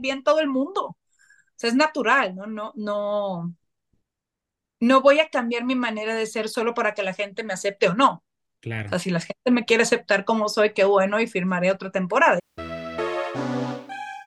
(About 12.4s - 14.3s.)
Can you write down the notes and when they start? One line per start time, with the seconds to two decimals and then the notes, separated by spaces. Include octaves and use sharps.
12.57 E2 E5
12.98 F4 A4 C#5 D#5
13.34 C3 B3 C#4 D4
13.89 G5 G#5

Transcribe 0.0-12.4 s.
bien todo el mundo. O sea, es natural, ¿no? No, no, no voy a cambiar mi manera de ser solo para que la gente me acepte o no. Claro. O sea, si la gente me quiere aceptar como soy, qué bueno, y firmaré otra temporada.